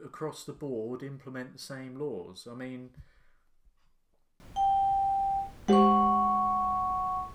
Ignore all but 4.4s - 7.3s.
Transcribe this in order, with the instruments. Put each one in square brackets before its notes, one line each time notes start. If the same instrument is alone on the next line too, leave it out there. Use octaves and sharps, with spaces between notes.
[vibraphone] G5
[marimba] G#3 G4 C5 [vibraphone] F#5 C#6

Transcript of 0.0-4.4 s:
across the board, implement the same laws. I mean,